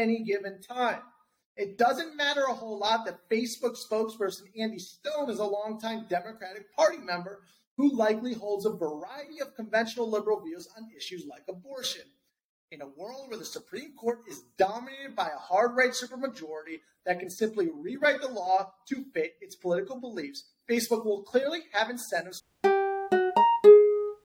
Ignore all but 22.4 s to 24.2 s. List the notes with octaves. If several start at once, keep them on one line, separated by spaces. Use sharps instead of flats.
G4
F#4
A#5
G#4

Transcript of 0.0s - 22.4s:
any given time. It doesn't matter a whole lot that Facebook spokesperson Andy Stone is a longtime Democratic Party member who likely holds a variety of conventional liberal views on issues like abortion. In a world where the Supreme Court is dominated by a hard right supermajority that can simply rewrite the law to fit its political beliefs, Facebook will clearly have incentives